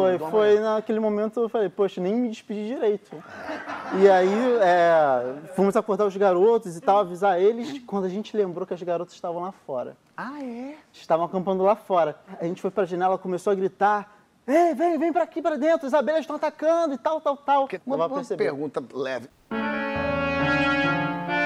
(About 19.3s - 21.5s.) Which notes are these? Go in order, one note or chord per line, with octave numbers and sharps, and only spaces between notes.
A3 C#4
D4
C#4
E2
D3
F3
D4 F4